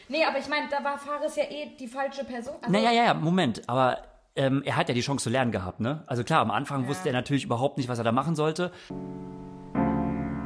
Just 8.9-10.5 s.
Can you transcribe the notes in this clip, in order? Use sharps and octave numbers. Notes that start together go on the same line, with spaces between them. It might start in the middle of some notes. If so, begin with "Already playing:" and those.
Already playing: C#3 F#3 A3 D4
D2 C#3 F3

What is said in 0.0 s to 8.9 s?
Nee, aber ich meine, da war Fares ja eh die falsche Person. Also, naja, ja, ja, Moment, aber ähm, er hat ja die Chance zu lernen gehabt, ne? Also klar, am Anfang Ja. wusste er natürlich überhaupt nicht, was er da machen sollte,